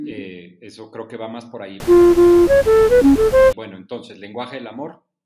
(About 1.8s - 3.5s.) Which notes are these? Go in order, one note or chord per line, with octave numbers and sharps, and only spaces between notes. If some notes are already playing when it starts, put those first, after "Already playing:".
F4
F4
C#5
A4
B4
C#4
A4
C5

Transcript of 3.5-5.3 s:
Bueno, entonces, lenguaje del amor,